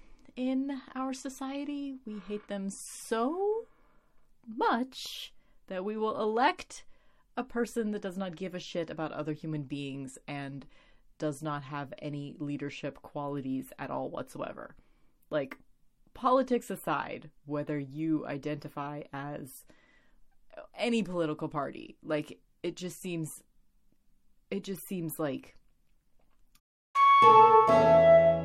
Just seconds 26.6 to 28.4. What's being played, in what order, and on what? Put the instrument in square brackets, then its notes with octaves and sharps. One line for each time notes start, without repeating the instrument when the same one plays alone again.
[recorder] C#6
[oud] A4 A#4
[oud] E2 C#4 [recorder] E5